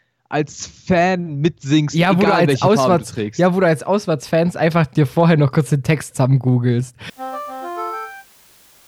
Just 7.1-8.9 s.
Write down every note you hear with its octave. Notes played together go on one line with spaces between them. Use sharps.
C4
D5
C4
F4
A4
G5